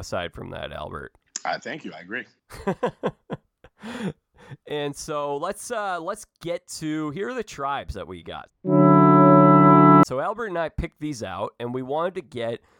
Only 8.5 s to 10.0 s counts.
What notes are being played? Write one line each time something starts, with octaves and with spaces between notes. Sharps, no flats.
D3 F#3 C#4 E4